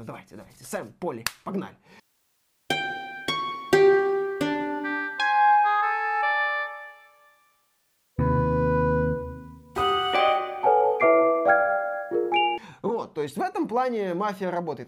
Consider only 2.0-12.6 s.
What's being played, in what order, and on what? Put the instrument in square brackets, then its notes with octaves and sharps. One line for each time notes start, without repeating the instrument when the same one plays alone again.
[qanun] G5
C#6
G4
D4
[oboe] G4
[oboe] C5 [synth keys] G#5
[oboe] G#4
A4
D5
[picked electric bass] D#2 C3 [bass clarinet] B4
[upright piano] G4 D#6 [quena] F#5
[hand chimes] F#4 G5 [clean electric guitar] D5 D#5
[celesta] A4 B4 C#5 F#5 G#5 A5
E4 B4 E5 D6 C7 D7
D5 F5 G5 F6 G#6
F4 G#4 A#4
G#5 D7 F7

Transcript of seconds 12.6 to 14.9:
Вот, то есть в этом плане мафия работает.